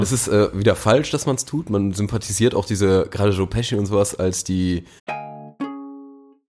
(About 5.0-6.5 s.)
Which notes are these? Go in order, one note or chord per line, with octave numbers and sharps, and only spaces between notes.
D2 D#5 F5 G5 G#5
C#4 G#4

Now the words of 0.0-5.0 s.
das ist äh, wieder falsch, dass man es tut. Man sympathisiert auch diese, gerade Joe Pesci und sowas, als die